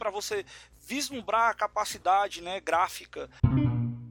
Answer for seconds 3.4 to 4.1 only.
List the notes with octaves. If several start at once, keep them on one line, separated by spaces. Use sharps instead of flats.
A2
C3
D4
A#2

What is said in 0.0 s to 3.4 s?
para você vislumbrar a capacidade né, gráfica